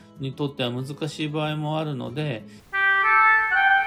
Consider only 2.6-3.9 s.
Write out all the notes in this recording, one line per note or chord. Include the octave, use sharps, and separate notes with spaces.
G4
A4
F#5
G5
G5